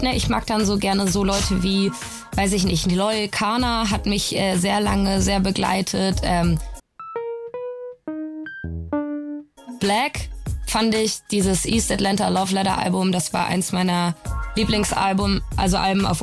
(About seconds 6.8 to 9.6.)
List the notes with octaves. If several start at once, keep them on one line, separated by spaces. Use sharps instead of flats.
E6
A#4
B4
D#4
G6
E2
D4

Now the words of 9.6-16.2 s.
Black fand ich dieses East Atlanta Love Letter Album, das war eins meiner Lieblingsalbum, also Alben of